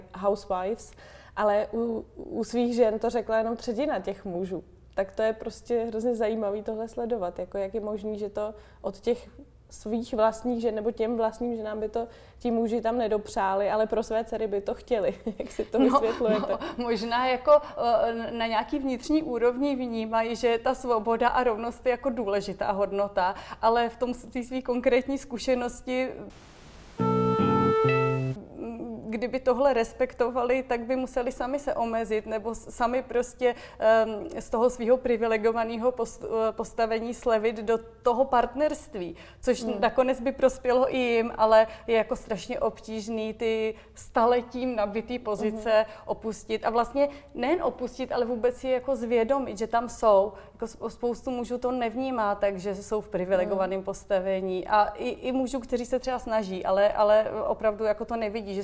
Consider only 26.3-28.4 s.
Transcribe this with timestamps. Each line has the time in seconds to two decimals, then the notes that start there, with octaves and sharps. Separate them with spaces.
27.00 B1 A4
27.39 G2 A#2 C#3
27.84 C3 E5